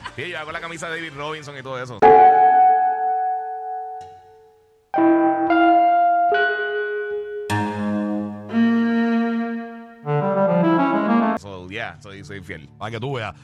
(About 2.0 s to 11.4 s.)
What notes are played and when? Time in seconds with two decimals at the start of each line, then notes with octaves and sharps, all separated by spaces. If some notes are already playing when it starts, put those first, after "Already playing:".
2.02 A4 F#5 G#5
4.94 E4 D#5 G5
5.50 F5 F6
6.32 G#4 F#6
7.50 G#2
8.51 A#3
10.05 D3
10.22 G3
10.36 G3
10.48 F3
10.63 E4
10.78 C#4
10.93 G#3
11.08 A#3
11.21 A3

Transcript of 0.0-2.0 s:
Sí, yo hago la camisa de David Robinson y todo eso.